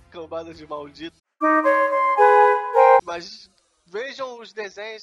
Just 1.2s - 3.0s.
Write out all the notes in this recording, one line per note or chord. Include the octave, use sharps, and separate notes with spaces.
D#4 D6
C#5 C6
C6
G#4 B4 G#5
A#4 C5 G5 G#5